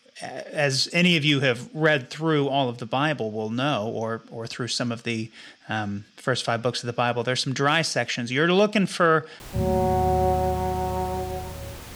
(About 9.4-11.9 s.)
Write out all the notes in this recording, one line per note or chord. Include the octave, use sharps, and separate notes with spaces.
D#2 A2 F#3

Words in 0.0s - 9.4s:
as any of you have read through all of the Bible will know, or or through some of the um, first five books of the Bible, there's some dry sections. You're looking for